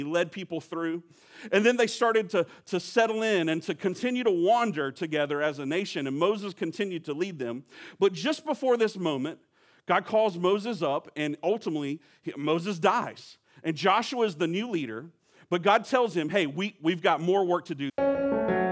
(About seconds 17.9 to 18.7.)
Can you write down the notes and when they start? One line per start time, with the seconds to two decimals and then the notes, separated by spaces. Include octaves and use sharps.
17.98 C#4
18.15 C#4
18.32 A3
18.48 F#3